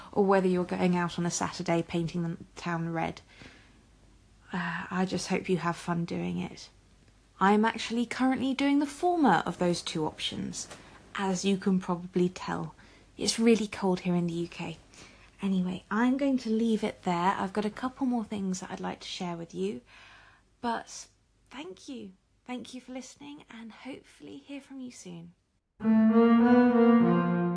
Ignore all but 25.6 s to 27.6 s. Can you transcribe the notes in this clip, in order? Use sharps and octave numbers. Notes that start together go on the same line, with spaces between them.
A3
A#3
B3
A#3
F3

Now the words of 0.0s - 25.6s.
or whether you're going out on a Saturday painting the town red. Uh, I just hope you have fun doing it. I am actually currently doing the former of those two options, as you can probably tell. It's really cold here in the UK. Anyway, I'm going to leave it there. I've got a couple more things that I'd like to share with you. But thank you. Thank you for listening and hopefully hear from you soon.